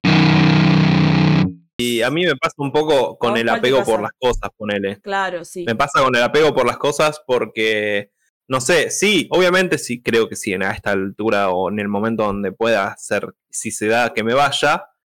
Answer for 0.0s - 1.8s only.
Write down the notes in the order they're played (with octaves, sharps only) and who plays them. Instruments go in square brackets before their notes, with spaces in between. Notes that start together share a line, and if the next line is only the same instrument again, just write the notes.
[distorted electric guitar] F#2 D#3